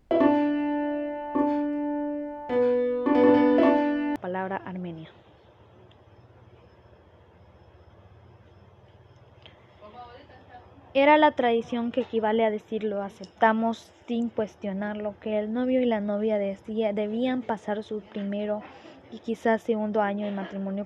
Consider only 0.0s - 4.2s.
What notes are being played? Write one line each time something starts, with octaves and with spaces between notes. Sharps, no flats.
E4
D4
D4
B3
D4
B3
D4
B3
E4
D4